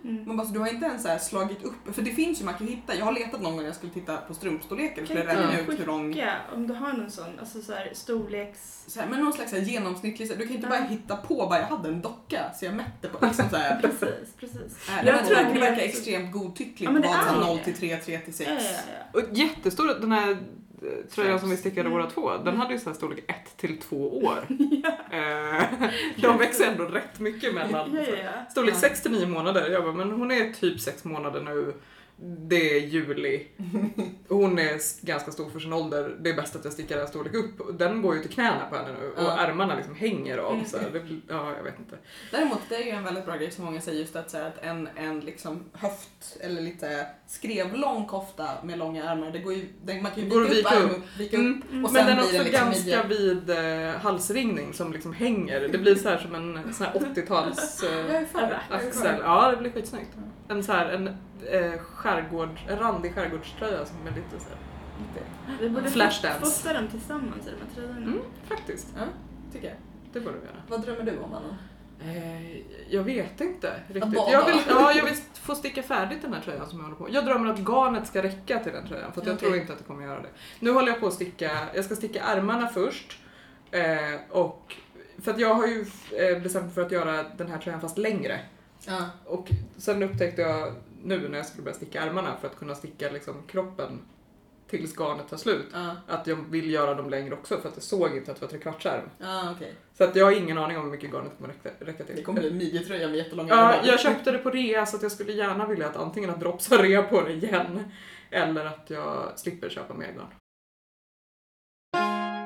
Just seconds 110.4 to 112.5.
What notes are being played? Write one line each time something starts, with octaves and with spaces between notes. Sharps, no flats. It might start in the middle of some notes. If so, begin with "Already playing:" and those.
G#3 F4 G#5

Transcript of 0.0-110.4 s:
Mm. Man bara, så du har inte ens så slagit upp, för det finns ju man kan hitta, jag har letat någon gång när jag skulle titta på strumpstorleken skulle Kan räkna ut hur lång om du har någon sån, alltså så här, storleks... så här, men någon slags så här genomsnittlig, du kan inte bara Ja. hitta på bara jag hade en docka så jag mätte på liksom så här. Precis, precis. Äh, Jag jag tror att det verkar extremt godtyckligt Ja, vad som är 0 det. till 3, 3 till 6. Ja, ja, ja. Och jättestor, den här eh, tröjan som vi stickade Mm. båda två, den hade ju så här storlek 1 till 2 år. ja. Eh, De växer ändå rätt mycket mellan. Ja, ja, ja. Storlek Ja. 6 till 9 månader. Jag bara, men hon är typ 6 månader nu. Det är juli. Hon är ganska stor för sin ålder. Det är bäst att jag stickar den storlek upp. Den går ju till knäna på henne nu och Ja. ärmarna liksom hänger av. Mm. Så det, ja, jag vet inte. Däremot, det är ju en väldigt bra grej som många säger just att, så att en, en liksom höft eller lite skrevlång kofta med långa ärmar, det går ju, den, man kan ju Går att vika upp vika vika upp Mm. och Men sen den är också liksom ganska vid eh, halsringning som liksom hänger. Det blir så här som en sån här 80-tals Jag eh, axel. Ja, det blir skitsnyggt. En så här, en eh, skärgård, en randig skärgårdströja som är lite så här, lite, Vi borde Flashdance. fosta dem tillsammans i de här tröjorna. mm, faktiskt. Ja, tycker jag. Det borde vi göra. Vad drömmer du om, Anna? Eh, jag vet inte riktigt. bada. Jag vill, ja, jag vill få sticka färdigt den här tröjan som jag håller på Jag drömmer att garnet ska räcka till den tröjan för att jag Okej. tror inte att det kommer göra det. Nu håller jag på att sticka, jag ska sticka ärmarna först eh, och för att jag har ju eh, bestämt mig för att göra den här tröjan fast längre. Ja. Och sen upptäckte jag nu när jag skulle börja sticka ärmarna för att kunna sticka liksom kroppen tills garnet tar slut. Ja, Att jag vill göra dem längre också för att jag såg inte att det var trekvartsärm. ja okej. Så att jag har ingen aning om hur mycket garnet kommer räcka, räcka till. Det kommer bli en midjetröja med jättelånga Ja, ärmar. jag köpte det på rea så att jag skulle gärna vilja att antingen att Drops har rea på det igen eller att jag slipper köpa mer garn.